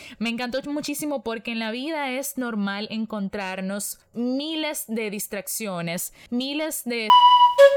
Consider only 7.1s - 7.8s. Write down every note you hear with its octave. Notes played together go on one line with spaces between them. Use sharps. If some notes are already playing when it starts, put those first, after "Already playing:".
Already playing: B5
C#5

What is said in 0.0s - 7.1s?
Me encantó muchísimo porque en la vida es normal encontrarnos miles de distracciones, miles de